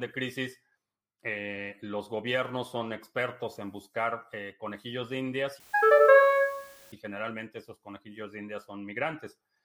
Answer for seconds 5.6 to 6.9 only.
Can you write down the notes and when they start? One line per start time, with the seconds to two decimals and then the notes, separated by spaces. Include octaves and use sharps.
5.74 G#5
5.82 A4
5.91 D5
5.99 A4
6.08 C#5